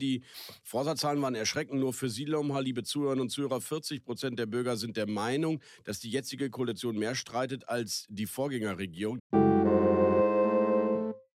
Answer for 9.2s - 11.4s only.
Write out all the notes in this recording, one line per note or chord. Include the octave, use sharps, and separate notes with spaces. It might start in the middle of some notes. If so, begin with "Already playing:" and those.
F#2 C#3 G3 G#3 E4 F#4 G4 A4
G#2 C5
A3